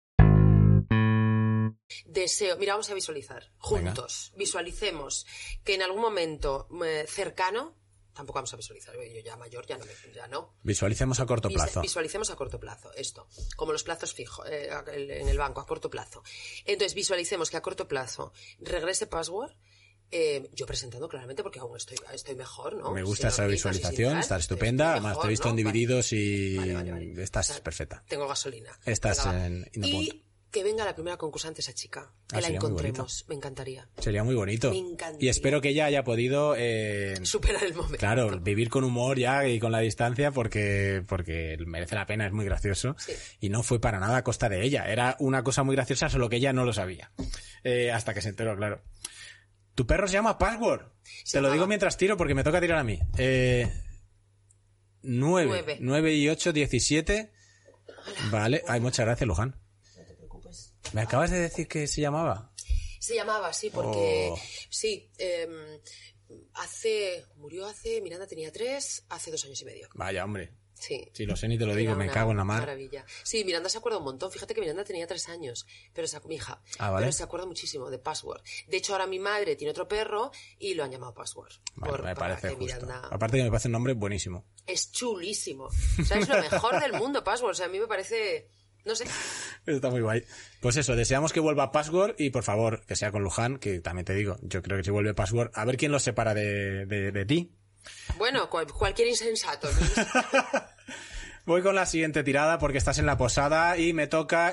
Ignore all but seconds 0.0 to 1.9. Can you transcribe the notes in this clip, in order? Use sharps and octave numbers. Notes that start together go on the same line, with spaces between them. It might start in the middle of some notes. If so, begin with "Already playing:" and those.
G#1
A2